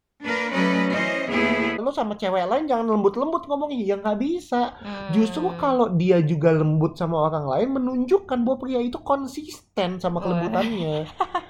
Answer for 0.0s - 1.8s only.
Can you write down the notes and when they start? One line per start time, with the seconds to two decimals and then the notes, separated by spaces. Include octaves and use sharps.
0.24 A#3 D4 A#4 B4
0.53 F#3 A3 C#4 B4 D5 D#5
0.93 E3 C#4 C5 D#5
1.31 D#2 A3 B3 E4 G#4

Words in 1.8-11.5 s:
Lo sama cewek lain jangan lembut-lembut ngomongnya ya nggak bisa. Hmm. justru kalau dia juga lembut sama orang lain menunjukkan bahwa pria itu konsisten sama kelembutannya.